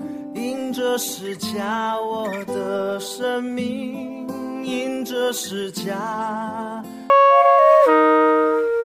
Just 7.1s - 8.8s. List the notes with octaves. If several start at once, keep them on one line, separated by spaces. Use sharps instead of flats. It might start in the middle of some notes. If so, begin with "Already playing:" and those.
Already playing: C#5
F5
C#5
D#5
D#4 A#4